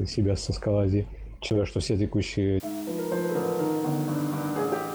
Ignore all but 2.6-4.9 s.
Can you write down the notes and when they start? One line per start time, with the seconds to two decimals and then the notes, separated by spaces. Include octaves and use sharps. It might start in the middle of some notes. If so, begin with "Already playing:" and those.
2.62 G#2 E5
2.87 F3 B4
2.98 A#4
3.11 F3 C5
3.23 B4
3.29 A4
3.35 A1 A#4
3.47 B4
3.59 D#3 A#4
3.84 G1
4.08 G2
4.32 G2
4.56 A1 G#4
4.72 G4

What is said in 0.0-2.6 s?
себя со Скалази, чем что все текущие